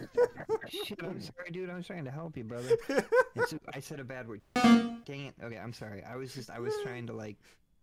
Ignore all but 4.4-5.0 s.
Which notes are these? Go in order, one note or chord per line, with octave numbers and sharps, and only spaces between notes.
B3
A#3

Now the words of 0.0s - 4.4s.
Shit, I'm sorry, dude. I was trying to help you, brother. It's, I said a bad word.